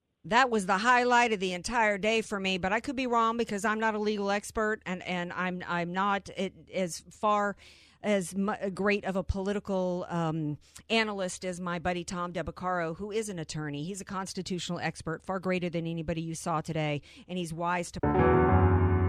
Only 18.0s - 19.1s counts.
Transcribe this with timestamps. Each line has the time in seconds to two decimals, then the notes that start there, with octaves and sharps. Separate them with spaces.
18.03 D2 D3
18.14 F#3
18.18 E2 E3
18.33 E2 E3
18.48 F#2 F#3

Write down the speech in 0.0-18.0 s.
That was the highlight of the entire day for me, but I could be wrong because I'm not a legal expert and, and I'm I'm not it, as far as mu- great of a political um, analyst as my buddy Tom Del Beccaro, who is an attorney. He's a constitutional expert, far greater than anybody you saw today, and he's wise to